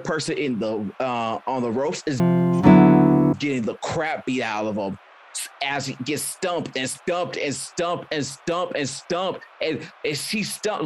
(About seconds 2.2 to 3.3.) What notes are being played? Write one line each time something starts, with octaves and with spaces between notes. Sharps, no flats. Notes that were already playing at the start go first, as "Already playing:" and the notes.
Already playing: C3 F3
D#2 D3 F#3 B3 E4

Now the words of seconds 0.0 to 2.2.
person in the uh on the ropes is